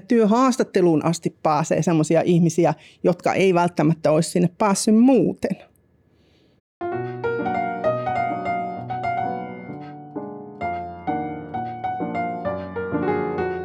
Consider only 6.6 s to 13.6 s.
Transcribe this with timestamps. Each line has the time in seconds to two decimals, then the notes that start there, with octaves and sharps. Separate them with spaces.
6.81 F4
6.92 B2 F#4
7.24 A#4
7.39 F#3 A#3 D4
7.46 F#5
7.54 F5
7.84 B2 D#5
8.06 F#5
8.15 F5
8.30 F#3 D4
8.45 F5
8.77 B2
8.90 F#5
9.03 F5
9.17 F#5
9.23 F#3 B3
9.68 D3
10.16 G#3 D4
10.61 F2 F5
11.07 D#3 A#3 D4 F#5
11.53 A#2 F#5
11.84 F#5
12.00 F3 A#3 D4
12.15 F5
12.45 F#2 D5
12.76 A#4
12.92 D3 F3 A#3 D4
13.02 F#4
13.08 G#4
13.38 F2 F#4